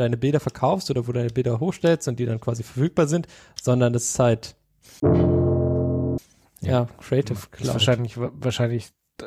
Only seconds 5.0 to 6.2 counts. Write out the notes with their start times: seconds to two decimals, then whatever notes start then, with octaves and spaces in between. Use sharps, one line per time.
5.02 F1 F2 D3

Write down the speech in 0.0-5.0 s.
deine Bilder verkaufst oder wo du deine Bilder hochstellst und die dann quasi verfügbar sind, sondern das ist halt